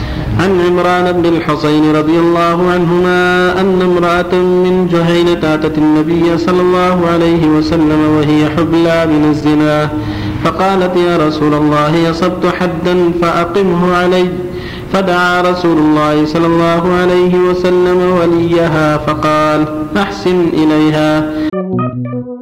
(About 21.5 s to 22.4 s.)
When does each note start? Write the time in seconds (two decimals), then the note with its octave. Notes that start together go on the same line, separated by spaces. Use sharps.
21.53 F#3 D5
21.73 B2
21.79 D#5
21.93 B2
22.05 D5
22.13 B3